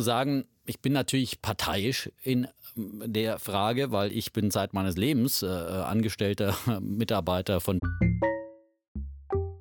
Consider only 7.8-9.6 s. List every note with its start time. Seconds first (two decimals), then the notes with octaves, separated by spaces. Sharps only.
7.82 A1 F2 D6 F#6
8.01 D2 A2 F3 C7
8.22 E4 C#5 A#5 A#6 B6
8.95 C#2
9.30 F2 G4 G5